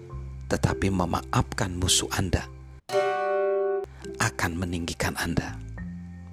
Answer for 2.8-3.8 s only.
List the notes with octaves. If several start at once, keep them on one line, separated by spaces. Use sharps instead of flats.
G3 F#4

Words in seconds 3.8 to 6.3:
akan meninggikan Anda.